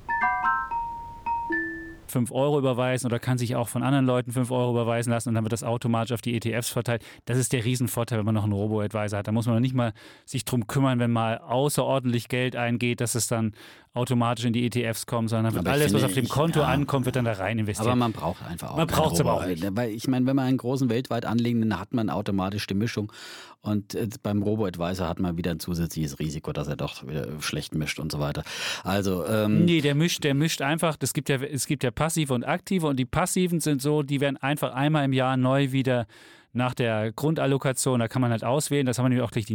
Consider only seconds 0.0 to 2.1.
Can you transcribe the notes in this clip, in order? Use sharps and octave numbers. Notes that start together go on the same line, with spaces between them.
A#5 A6
F#5 B5 D6 G6 C7
A#5 C6 E6 G6
A#5
A#5
E4 A6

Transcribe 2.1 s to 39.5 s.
5 Euro überweisen oder kann sich auch von anderen Leuten 5 Euro überweisen lassen und dann wird das automatisch auf die ETFs verteilt. Das ist der Riesenvorteil, wenn man noch einen Robo-Advisor hat. Da muss man noch nicht mal sich drum kümmern, wenn mal außerordentlich Geld eingeht, dass es dann automatisch in die ETFs kommt, sondern dann wird Aber alles, was auf dem ich- Konto ja. ankommt, wird dann da rein investiert. Aber man braucht einfach auch Man keinen braucht's aber auch nicht. Weil ich meine, wenn man einen großen weltweit anlegenden, dann hat man automatisch die Mischung. Und äh, beim Robo-Advisor hat man wieder ein zusätzliches Risiko, dass er doch wieder schlecht mischt und so weiter. Also, ähm, Nee, der mischt, der mischt einfach, das gibt ja, es gibt ja passive und aktive und die passiven sind so, die werden einfach einmal im Jahr neu wieder nach der Grundallokation, da kann man halt auswählen, das haben wir nämlich auch gleich die